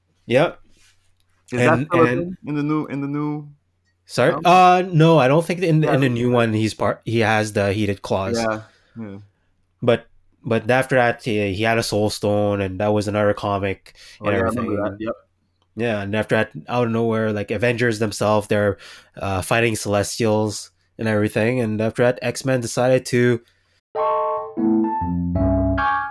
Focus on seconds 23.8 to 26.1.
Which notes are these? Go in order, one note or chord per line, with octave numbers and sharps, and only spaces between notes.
A4 D#5 G5 A5 C6 C#6
A3 B3 E4
A5
F2
C2 G2 C#4 E5
G#5 C#6 D6 F6 G6 G#6